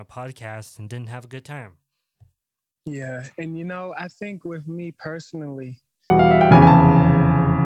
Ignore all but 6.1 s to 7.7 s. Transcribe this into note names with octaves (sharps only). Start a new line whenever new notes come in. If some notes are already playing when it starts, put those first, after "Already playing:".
Already playing: E2 B2 G3 F#5
F5
E5
G5
F1 E2 C#3 G#5
G#5
A5